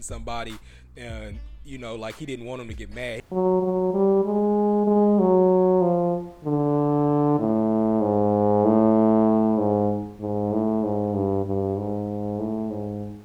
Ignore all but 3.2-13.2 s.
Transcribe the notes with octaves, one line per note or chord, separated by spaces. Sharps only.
F#3
F#3
G3
G#3
G#3
F#3
F3
D3
A2
G#2
A2
G#2
G#2
A2
G#2
G2
G2
G#2
A2
G#2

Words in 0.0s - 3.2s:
somebody and you know like he didn't want them to get mad.